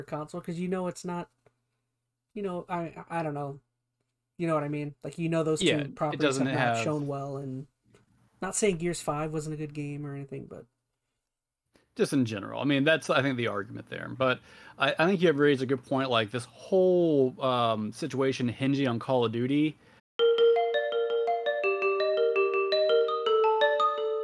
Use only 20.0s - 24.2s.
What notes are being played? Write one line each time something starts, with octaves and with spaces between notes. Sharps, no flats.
A#4
A#4
F5
D5
A#4
A#4
F5
D5
G4
G4
D#5
A#4
G4
G4
D#5
A#4
D#6
A4
A5
D5
D#6
A4